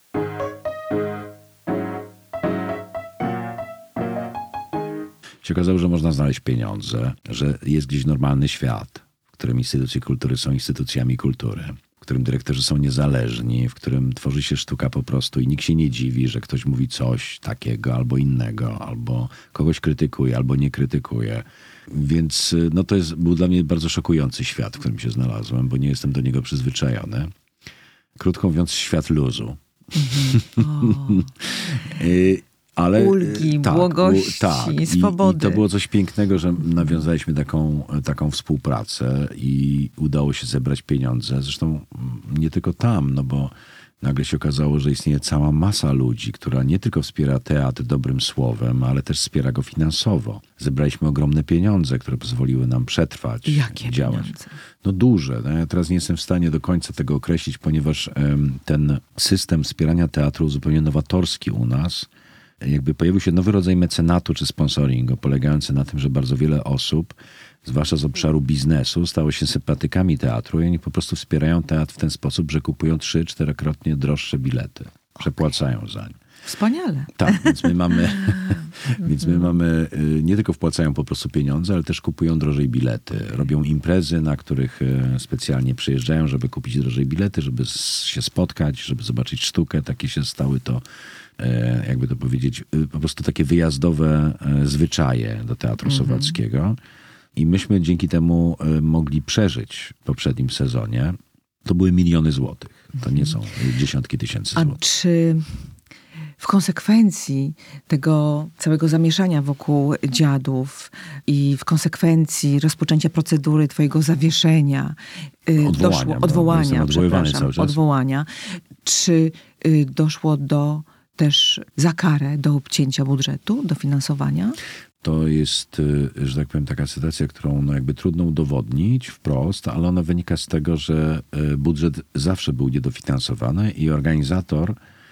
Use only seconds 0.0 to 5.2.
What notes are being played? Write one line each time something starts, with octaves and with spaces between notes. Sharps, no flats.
G#2 D#3 G#3 G#4
C#5
D#5
G#2 D#3 G#3
G#2 F#3 C#4 E4
E5
G#2 F#3 C#4 E4 D#5
E5
E5
A#2 F#3 A#3 F#5
E5
A#2 F#3 A#3 E5
D#5
G#5
G#5
D#3 G#3 D#4 G#5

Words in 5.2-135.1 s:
się okazało, że można znaleźć pieniądze, że jest gdzieś normalny świat, w którym instytucje kultury są instytucjami kultury, którym dyrektorzy są niezależni, w którym tworzy się sztuka po prostu i nikt się nie dziwi, że ktoś mówi coś takiego albo innego, albo kogoś krytykuje, albo nie krytykuje. Więc y, no to jest, był dla mnie bardzo szokujący świat, w którym się znalazłem, bo nie jestem do niego przyzwyczajony. Krótko mówiąc, świat luzu. Y, Ale, Ulgi, y, tak, błogości, tak. I, swobody. I to było coś pięknego, że nawiązaliśmy taką, taką współpracę i udało się zebrać pieniądze. Zresztą mm, nie tylko tam, no bo nagle się okazało, że istnieje cała masa ludzi, która nie tylko wspiera teatr dobrym słowem, ale też wspiera go finansowo. Zebraliśmy ogromne pieniądze, które pozwoliły nam przetrwać, Jakie działać. pieniądze? No duże. No ja teraz nie jestem w stanie do końca tego określić, ponieważ em, ten system wspierania teatru zupełnie nowatorski u nas, jakby pojawił się nowy rodzaj mecenatu czy sponsoringu, polegający na tym, że bardzo wiele osób, zwłaszcza z obszaru biznesu, stało się sympatykami teatru i oni po prostu wspierają teatr w ten sposób, że kupują trzy, czterokrotnie droższe bilety. Przepłacają za nie. Wspaniale. Tak, więc my mamy, więc my mamy, y, nie tylko wpłacają po prostu pieniądze, ale też kupują drożej bilety. Robią imprezy, na których y, specjalnie przyjeżdżają, żeby kupić drożej bilety, żeby się spotkać, żeby zobaczyć sztukę. Takie się stały to, jakby to powiedzieć, y, po prostu takie wyjazdowe e, zwyczaje do teatru słowackiego. I myśmy dzięki temu e, mogli przeżyć w poprzednim sezonie. To były miliony złotych. To nie są y, dziesiątki tysięcy A złotych. czy w konsekwencji tego całego zamieszania wokół dziadów i w konsekwencji rozpoczęcia procedury twojego zawieszenia, y, Odwołania, doszło, bo odwołania, przepraszam, cały czas. odwołania, czy y, doszło do też za karę do obcięcia budżetu, do finansowania? To jest, y, że tak powiem, taka sytuacja, którą no jakby trudno udowodnić wprost, ale ona wynika z tego, że y, budżet zawsze był niedofinansowany i organizator